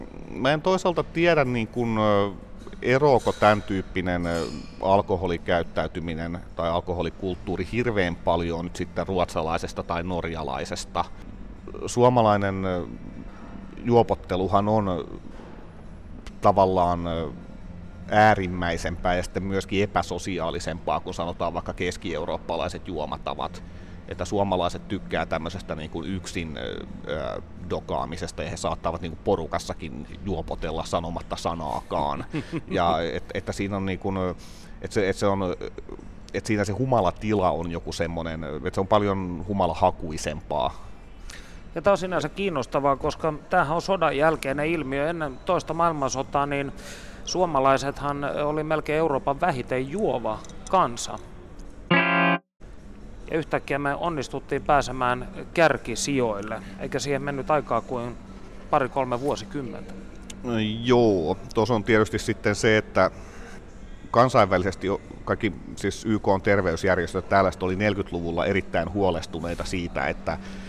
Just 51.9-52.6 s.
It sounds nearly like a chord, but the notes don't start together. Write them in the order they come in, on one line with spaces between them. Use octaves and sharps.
F3 C#4 E4 G4 F4